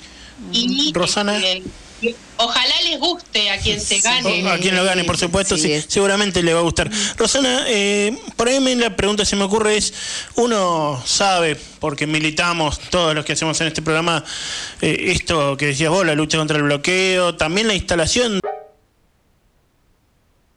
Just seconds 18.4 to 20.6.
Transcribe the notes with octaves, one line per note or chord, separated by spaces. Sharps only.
G#4 A4 D5 D#5 F#5 G5